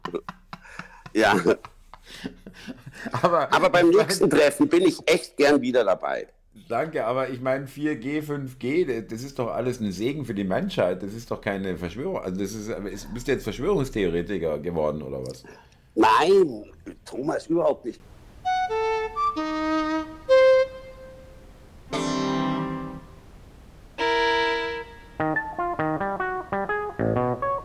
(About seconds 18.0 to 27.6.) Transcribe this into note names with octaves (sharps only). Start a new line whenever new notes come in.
F#5
A4
D6
D#4
C5
D#3 E3 G3 A3 C4 D4
E4 A#4
D#3
A5
F4
D#3
G3
F#4
G3
G#4
A1
B2
C#5